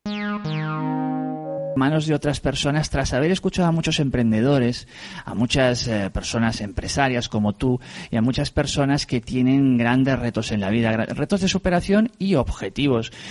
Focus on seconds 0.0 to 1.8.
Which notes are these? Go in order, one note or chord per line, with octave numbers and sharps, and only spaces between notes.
G#3
D#3
C4
C#5